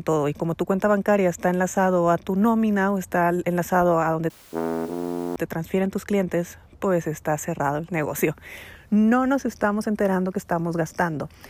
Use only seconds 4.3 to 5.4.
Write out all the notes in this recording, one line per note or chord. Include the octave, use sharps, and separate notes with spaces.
E2
F2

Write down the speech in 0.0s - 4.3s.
todo. Y como tu cuenta bancaria está enlazado a tu nómina o está enlazado a donde